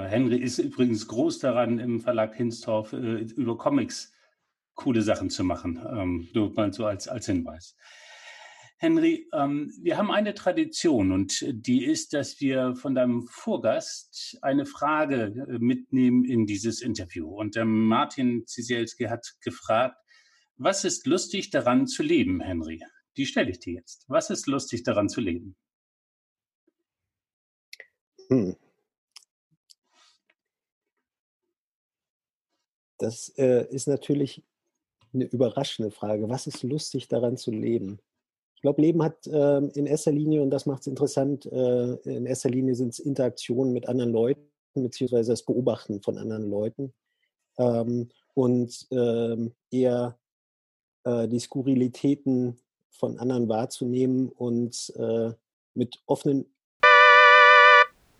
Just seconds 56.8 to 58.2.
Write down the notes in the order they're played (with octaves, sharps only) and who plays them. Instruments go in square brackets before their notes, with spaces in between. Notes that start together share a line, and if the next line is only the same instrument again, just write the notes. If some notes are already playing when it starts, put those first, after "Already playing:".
[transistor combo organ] B4 D5